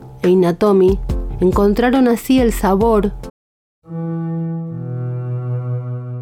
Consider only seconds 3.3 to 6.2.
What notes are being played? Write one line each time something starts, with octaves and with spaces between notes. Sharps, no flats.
E3
B2